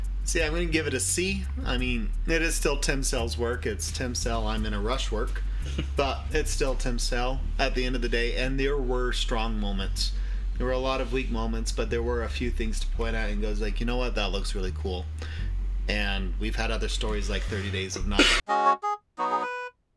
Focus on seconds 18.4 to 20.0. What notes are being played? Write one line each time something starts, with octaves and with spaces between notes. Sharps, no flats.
G#3 C#4 F#4 D#5
C#5
G#4
F#3 B3 D#4 F#4
G#4
B4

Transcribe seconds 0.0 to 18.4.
See, I'm going to give it a C. I mean, it is still Tim Sale's work. It's Tim Sale. I'm in a rush work, but it's still Tim Sale at the end of the day. And there were strong moments. There were a lot of weak moments, but there were a few things to point out and goes like, you know what, that looks really cool. And we've had other stories like 30 Days of Night